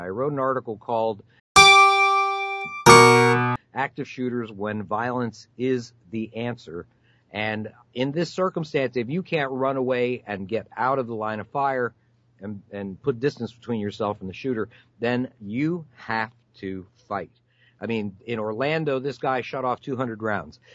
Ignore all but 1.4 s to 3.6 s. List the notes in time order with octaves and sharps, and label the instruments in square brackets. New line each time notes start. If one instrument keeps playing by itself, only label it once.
[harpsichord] G4 [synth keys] D6 [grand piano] D7
[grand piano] B2 D6 [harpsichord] A#4 C#6